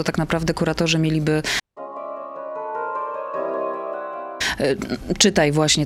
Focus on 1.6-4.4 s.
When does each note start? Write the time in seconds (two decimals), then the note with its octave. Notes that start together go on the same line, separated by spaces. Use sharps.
1.76 G#3 C#4 F4 D#5 F5
1.96 D5 E5
2.16 C#5 D#5
2.35 B4 C#5
2.55 A4 B4
2.75 A#4 C5
2.95 C5 D5
3.14 C#5 D#5
3.33 G3 C4 E4 C#5 D#5
3.53 C#5 D#5
3.73 D5 E5
3.93 E5 F#5
4.13 F5 G5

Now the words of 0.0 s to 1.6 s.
tak naprawdę kuratorzy mieliby,